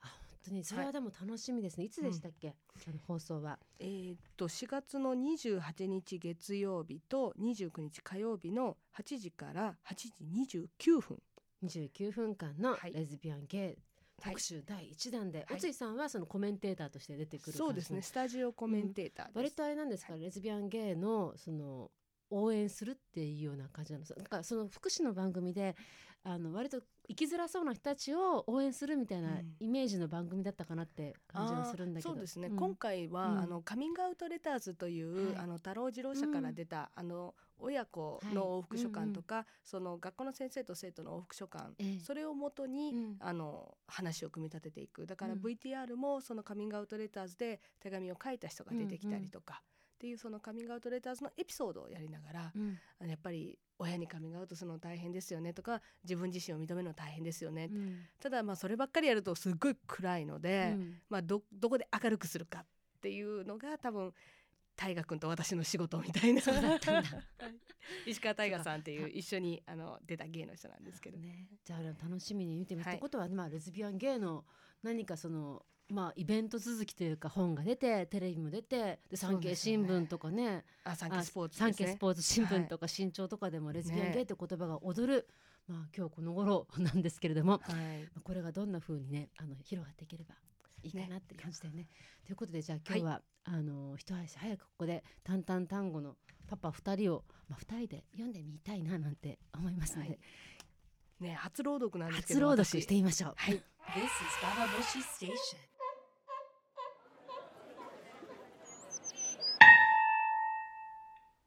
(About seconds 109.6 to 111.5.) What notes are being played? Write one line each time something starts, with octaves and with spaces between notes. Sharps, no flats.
A5 A#5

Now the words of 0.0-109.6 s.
あ本当に。それはでも楽しみですね、いつでしたっけ、あの放送は。えーっと4月の28日月曜日と29日火曜日の8時から8時29分。29分間のはい。レズビアンゲイ特集第1弾で、落合さんはそのコメンテーターとして出てくるそうですね。スタジオコメンテーターです。割とあれなんですか、レズビアンゲイのその応援するっていうような感じなんです。なんかその福祉の番組であの割と生きづらそうな人たちを応援するみたいなうん。イメージの番組だったかなって感じがするんだけど、あーそうですね、ん。今回は、うん。あのカミングアウトレターズという、はい。あの太郎次郎社から出た、あの親子の往復書簡とか、その学校の先生と生徒の往復書簡、ええ。それをもとに、うん。あの話を組み立てていく。だからうん。VTR もそのカミングアウトレターズで手紙を書いた人が出てきたりとか、っていうそのカミングアウトレターズのエピソードをやりながら、うん。あのやっぱり親にカミングアウトするの大変ですよねとか自分自身を認めるの大変ですよね、うん。ただまあそればっかりやるとすっごい暗いので、うん。まあ、どどこで明るくするかっていうのが多分大河君と私の仕事みたいな。そうだったんだ。はい石川大河さんっていう一緒にあの出た芸の人なんですけど、ね、じゃあ楽しみに見てみます。はい。ことは、まあ、レズビアンゲイの何かその、まあ、イベント続きというか本が出てテレビも出てで産経新聞とかね。あ産経スポーツ産経スポーツ新聞とか新潮とかでもレズビアンゲイって言葉が踊る、まあ、今日この頃なんですけれども、はい。まあこれがどんな風にねあの広がっていければいいかなって感じだよね。ということでじゃあ今日は、あの一足早くここで「タンタン単語」の パパ2人を、まあ、2人で読んでみたいななんて思いますので、はい。ね初朗読なんですけど初朗読私してみましょう。はい。This is Bababoshi Station.